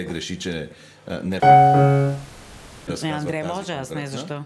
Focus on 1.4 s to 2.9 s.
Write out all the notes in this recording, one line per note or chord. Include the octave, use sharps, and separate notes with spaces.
C#3 F#5
C#3